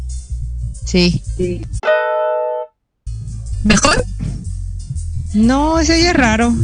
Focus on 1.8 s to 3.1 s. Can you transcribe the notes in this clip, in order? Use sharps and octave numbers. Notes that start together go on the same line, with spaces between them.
A4 B4 D#5